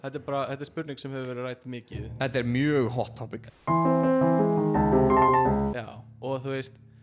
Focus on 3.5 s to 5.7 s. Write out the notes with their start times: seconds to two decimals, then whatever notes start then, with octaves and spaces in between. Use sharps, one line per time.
3.67 E3 C6
3.85 C4
4.03 C4
4.21 E3
4.39 G#3
4.57 D#3
4.74 C#2 A5
4.92 C3
5.10 C3 C6
5.17 A5
5.22 C6
5.28 C3
5.34 A5
5.45 C#2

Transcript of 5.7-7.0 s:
Já, og þú veist